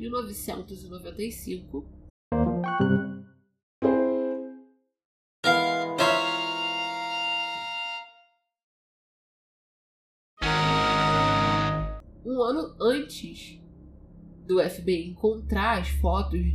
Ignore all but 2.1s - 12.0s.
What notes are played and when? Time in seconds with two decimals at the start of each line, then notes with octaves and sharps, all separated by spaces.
2.32 D#2 A#3 C5 D5
2.46 F3
2.64 G5 C#6 F#6
2.80 G2 C3 G3 F#6
3.82 C4 E4 G#4 C5
5.44 E3 G#3 B3 A#4 F5
5.99 F4 C5 C#5 E5 F5 A#5
10.42 G#1 G#2 C#4 A#4 D#5 F#5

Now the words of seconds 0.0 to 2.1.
1995,